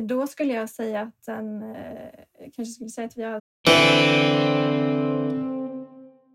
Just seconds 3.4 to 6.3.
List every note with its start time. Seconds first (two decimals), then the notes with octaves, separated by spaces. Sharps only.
3.67 D3 E3 C4